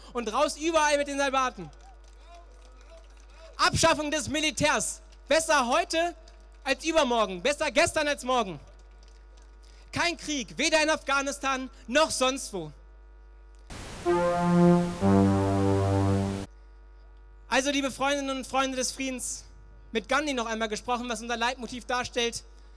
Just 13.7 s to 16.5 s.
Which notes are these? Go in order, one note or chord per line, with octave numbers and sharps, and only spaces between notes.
F3
G2